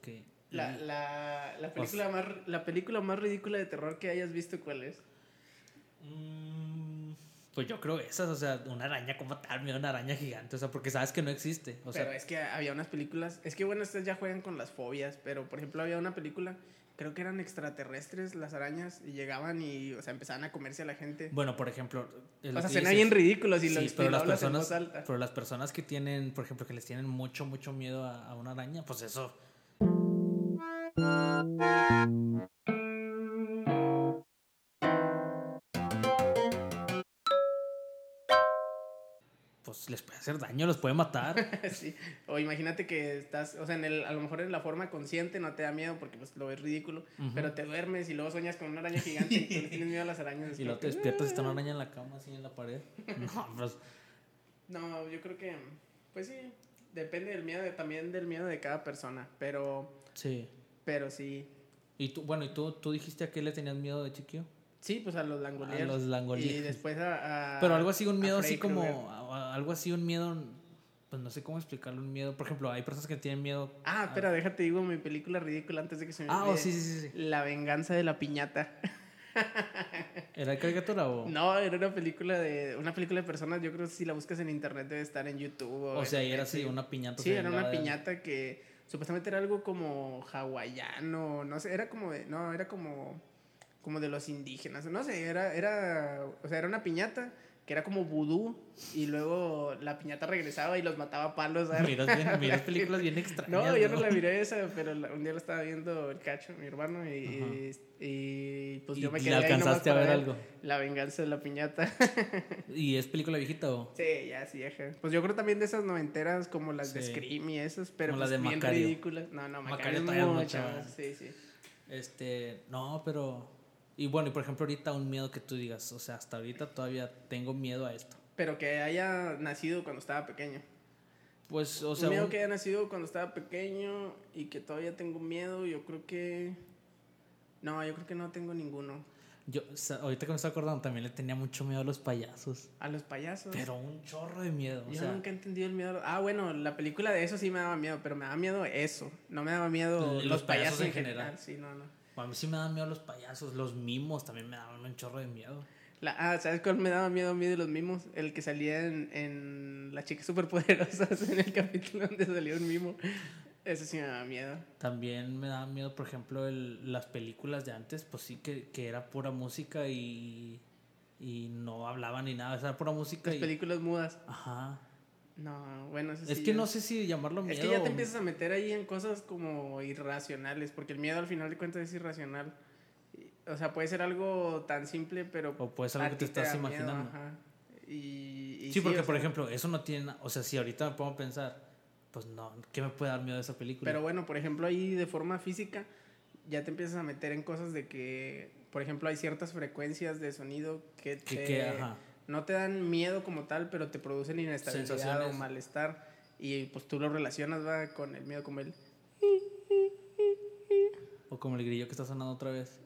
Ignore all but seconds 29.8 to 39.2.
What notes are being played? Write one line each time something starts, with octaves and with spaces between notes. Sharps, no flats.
F3 G3 A3
E4
D3 E3 F6
F4 A#4 G#5
A#2
F#2
A3
C#3 E4 A#4
D#3 E3 C4 F#5
F2
A2
C4
F#2
A#3
F#2
F2
F#3
C#5 E6
C5 D#5 F#5 C6 E6 G6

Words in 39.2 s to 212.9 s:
pues les puede hacer daño, los puede matar. Sí. O imagínate que estás, o sea, en el, a lo mejor en la forma consciente no te da miedo porque pues lo ves ridículo, pero te duermes y luego sueñas con una araña gigante y tú le tienes miedo a las arañas. y luego te despiertas y está una araña en la cama, así en la pared. No, pues, No, yo creo que, pues sí, depende del miedo, de- también del miedo de cada persona, pero, sí. pero sí. Y tú, bueno, ¿y tú, tú dijiste a qué le tenías miedo de chiquillo? Sí, pues a los langoliers. A los langoliers. Y después a... a- Pero algo así, un miedo así como, a- algo así, un miedo, pues no sé cómo explicarlo, un miedo. Por ejemplo, hay personas que tienen miedo. Ah, espera, déjate digo mi película ridícula antes de que se me Ah, oh, sí, sí, sí. La venganza de la piñata. ¿Era caricatura o...? No, era una película de una película de personas, yo creo que si la buscas en internet debe estar en YouTube. O sea, y era así, una piñata. Sí, era una de- piñata que supuestamente era algo como hawaiano, no sé, era como de, no, era como como de los indígenas, no sé, era era o sea, era una piñata que era como vudú y luego la piñata regresaba y los mataba a palos. Miras, bien, miras películas bien extrañas. No, yo no la miré esa, pero la- un día la estaba viendo el cacho, mi hermano, y, y, pues ¿Y yo me quedé ahí alcanzaste nomás a ver algo? La venganza de la piñata. ¿Y es película viejita o? sí, ya, sí, vieja. Pues yo creo también de esas noventeras como las de. Scream y esas, pero Como las pues de bien Macario. ridículas. No, no, Macario, Macario es mucho. Sí, sí. Este, no, pero... Y bueno, y por ejemplo ahorita un miedo que tú digas, o sea, hasta ahorita todavía tengo miedo a esto. Pero que haya nacido cuando estaba pequeño. Pues, o sea, un miedo un- que haya nacido cuando estaba pequeño y que todavía tengo miedo, yo creo que... No, yo creo que no tengo ninguno. yo, o sea, ahorita que me estoy acordando, también le tenía mucho miedo a los payasos. A los payasos. Pero un chorro de miedo. O Yo sea, nunca he entendido el miedo. Ah, bueno, la película de eso sí me daba miedo, pero me daba miedo eso. No me daba miedo Los los, payasos, payasos en en general. general. Sí, no, no. A mí sí me dan miedo los payasos. Los mimos también me daban un chorro de miedo. La, ah, ¿sabes cuál me daba miedo a mí de los mimos? El que salía en, en Las chicas superpoderosas, en el capítulo donde salía un mimo. Eso sí me daba miedo. También me daban miedo, por ejemplo, el- las películas de antes, pues sí que, que era pura música y, y no hablaban ni nada. O sea, era pura música Las y... películas mudas. Ajá. No, bueno, eso Es que ya- no sé si llamarlo miedo. Es que ya te empiezas a meter ahí en cosas como irracionales, porque el miedo al final de cuentas es irracional. O sea, puede ser algo tan simple, pero... O puede ser algo que ti te estás miedo, imaginando. ajá. Y, y Sí, porque por sea, ejemplo, eso no tiene... O sea, si ahorita me pongo a pensar, pues no, ¿qué me puede dar miedo de esa película? Pero bueno, por ejemplo, ahí de forma física ya te empiezas a meter en cosas de que, por ejemplo, hay ciertas frecuencias de sonido que, Que- te- que, ajá. No te dan miedo como tal, pero te producen inestabilidad o malestar. Y pues tú lo relacionas va con el miedo como el... O como el grillo que está sonando otra vez.